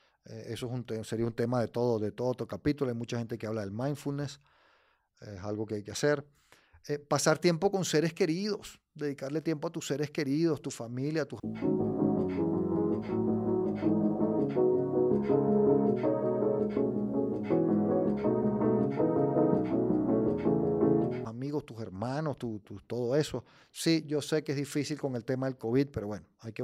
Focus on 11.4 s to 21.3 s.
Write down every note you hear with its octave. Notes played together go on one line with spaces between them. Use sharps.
A1
G#2 D#3 F#3 C#4
A1
G#2 D#3 F#3 C#4
F#2
E3 G#3
F#2
E3 G#3
A1
A2 F#3
A1
A2 F#3
G#1
G#2 E3 A3 D#4
G#1
G#2 E3 A3 D#4
C#3
F#3 B3 D#4 F#4
C#3
F#3 B3 D#4 F#4
C#2
C#3 G#3 D#4 A4
C#2
C#3 G#3 D#4 A4
B2
G#3 D#4 A4 C#5
B2
G#3 D#4 A4 C#5
C#2
B2 A3 C#4 G#4
C#2
B2 A3 C#4 G#4
G#2
E3 B3 F#4 C#5
G#2
E3 B3 F#4 C#5
C#2
B2 A3 D#4
C#2
B2 A3 D#4
C#3
E3 B3 D#4 A4
C#3
E3 B3 D#4 A4
B1
B2 A3 C#4 E4
B1
B2 A3 C#4 E4
E2
C#3 E3 A3
E2
C#3 E3 A3
B2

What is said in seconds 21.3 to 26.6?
amigos, tus hermanos, tu, todo eso. Sí, yo sé que es difícil con el tema del COVID, pero bueno, hay que